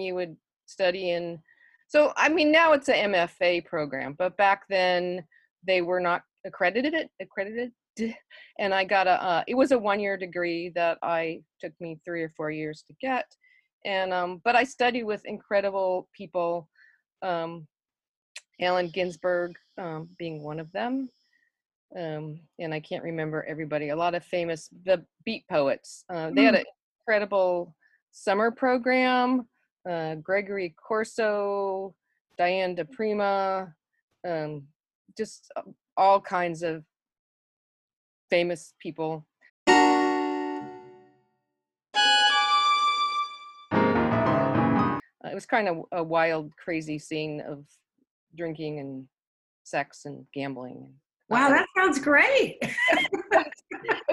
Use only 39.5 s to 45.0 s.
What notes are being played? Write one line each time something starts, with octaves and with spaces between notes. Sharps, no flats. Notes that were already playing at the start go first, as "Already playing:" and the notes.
D4 F#4 A#4 A#5 C#6
G#5 F#6
D6
G#2 C3 F3 G#3 A#3
D#2 F4
A#1 E5
C#2 G#2 D#3 C5 E5 C6
F#2 A#2 C#3 E3
G2 D#6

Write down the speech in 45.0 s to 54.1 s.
Uh, it was kind of a wild, crazy scene of drinking and sex and gambling. Wow, that sounds great. it